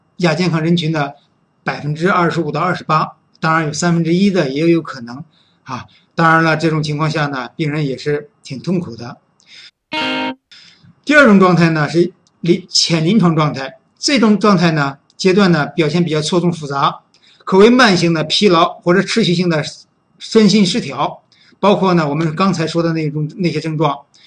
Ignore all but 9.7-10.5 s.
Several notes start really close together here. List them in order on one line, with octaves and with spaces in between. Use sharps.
D#4 A#4 C4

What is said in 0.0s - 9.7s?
亚健康人群的百分之二十五到二十八，当然有三分之一的也有可能。啊，当然了，这种情况下呢，病人也是挺痛苦的。